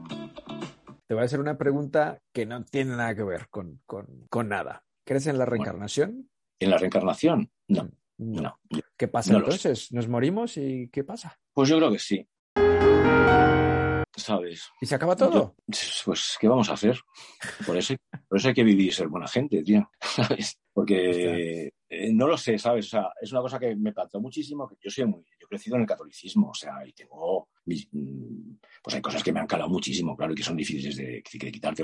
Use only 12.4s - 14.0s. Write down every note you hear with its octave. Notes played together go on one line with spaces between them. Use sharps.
F2 G#4
C3 D#3 G#4
F2 A#4
C3 D#3 F#5